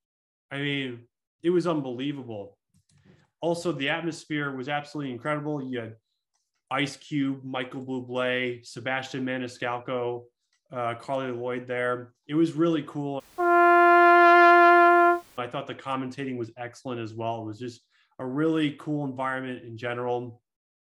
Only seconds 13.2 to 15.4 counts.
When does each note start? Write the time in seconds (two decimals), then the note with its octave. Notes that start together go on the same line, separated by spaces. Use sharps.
13.40 F4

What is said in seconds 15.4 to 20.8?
I thought the commentating was excellent as well. It was just a really cool environment in general.